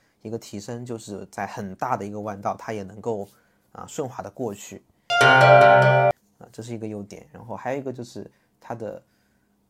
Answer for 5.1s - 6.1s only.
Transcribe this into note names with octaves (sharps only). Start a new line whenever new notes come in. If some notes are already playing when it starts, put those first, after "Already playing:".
Already playing: F5
C3
G3
C3
G3